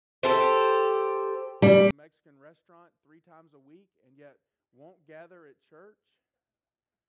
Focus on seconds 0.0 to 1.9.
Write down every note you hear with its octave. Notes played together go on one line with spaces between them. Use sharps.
G4 A4 C5
G3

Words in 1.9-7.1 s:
Mexican restaurant three times a week and yet won't gather at church,